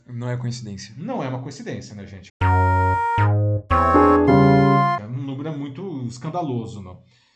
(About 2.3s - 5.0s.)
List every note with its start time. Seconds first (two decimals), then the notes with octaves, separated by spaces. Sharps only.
2.41 F#2 A#4
3.18 G#2
3.71 E2 C4 C#5
3.94 D4 G#4
4.27 C#3 G3 F4 C6